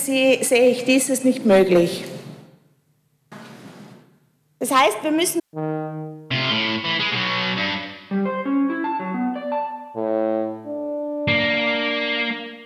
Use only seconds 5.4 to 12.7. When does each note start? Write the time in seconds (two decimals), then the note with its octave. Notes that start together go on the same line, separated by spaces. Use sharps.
5.54 D#3
6.31 C3 F4
6.50 A2
6.84 E3
6.99 G#3
7.11 B2 F#3
7.57 G2
8.11 G3
8.25 C5
8.45 C#4
8.70 E4
8.84 A5
9.00 F#3
9.14 B3
9.36 D5
9.52 A5
9.96 A2
10.67 D4
11.28 A#3